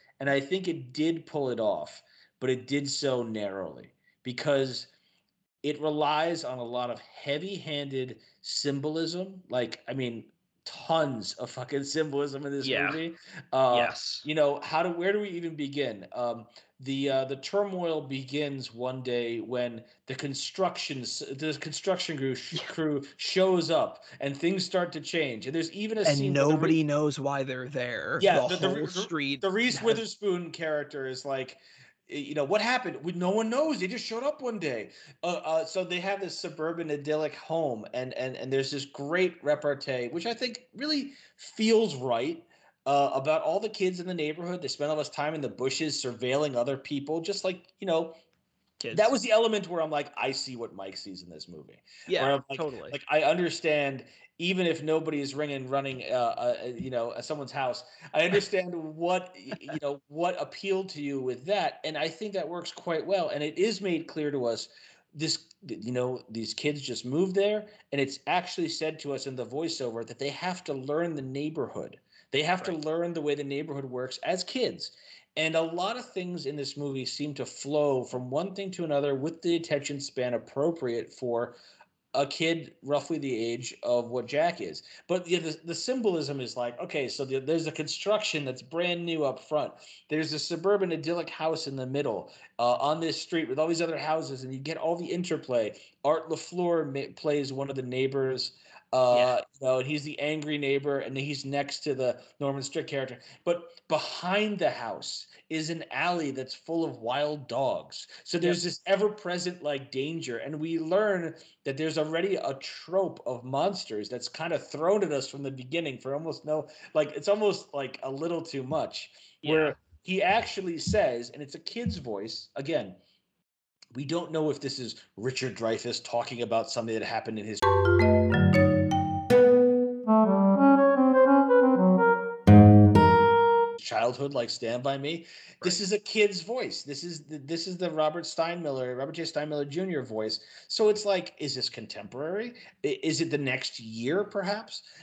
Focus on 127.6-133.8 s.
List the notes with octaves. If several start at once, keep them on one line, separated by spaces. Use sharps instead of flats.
F#2 G4 B4 A5 C6 C#6
F4
A3 B4 D#5
G2 D3 F#3
D#4 C#5 A6
G5
B3
A3
G3
C#4
C#5
C4
C5
C#4
B4
C4
F#3
A#4
G#2
A#4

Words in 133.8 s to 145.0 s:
childhood, like Stand by Me. Right. This is a kid's voice. This is the, this is the Robert Steinmiller, Robert J. Steinmiller Jr. voice. So it's like, is this contemporary? Is it the next year, perhaps?